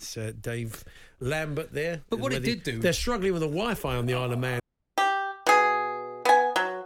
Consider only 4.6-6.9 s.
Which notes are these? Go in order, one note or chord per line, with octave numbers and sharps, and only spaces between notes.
G4
B2 G#4
B3 G#5
F#3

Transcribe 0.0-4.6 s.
That's, uh, Dave Lambert there. But what it did do- They're struggling with the Wi-Fi on the Isle of Man